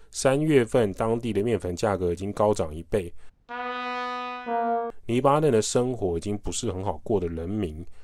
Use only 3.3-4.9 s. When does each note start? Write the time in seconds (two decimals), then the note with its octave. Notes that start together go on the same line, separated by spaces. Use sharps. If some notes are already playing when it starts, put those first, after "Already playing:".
3.51 B3
4.46 A#3